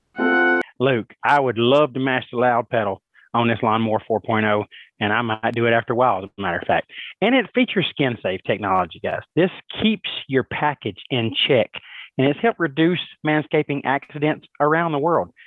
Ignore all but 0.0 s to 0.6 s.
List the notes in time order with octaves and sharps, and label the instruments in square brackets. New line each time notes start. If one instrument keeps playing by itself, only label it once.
[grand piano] C4 F4 A4 [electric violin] F#5